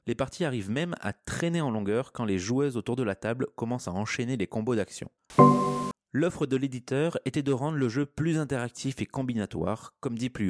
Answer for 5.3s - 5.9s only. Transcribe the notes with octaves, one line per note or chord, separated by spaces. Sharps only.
D3 G3 B3 C6